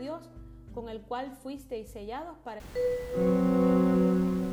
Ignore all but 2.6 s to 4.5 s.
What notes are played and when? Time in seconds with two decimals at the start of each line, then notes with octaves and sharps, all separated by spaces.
2.75 B4
3.15 F#3 C4